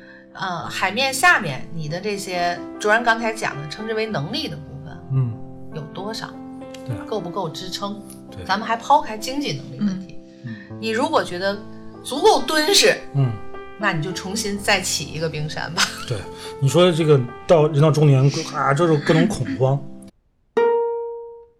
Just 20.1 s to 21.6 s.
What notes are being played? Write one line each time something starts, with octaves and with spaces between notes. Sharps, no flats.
A#4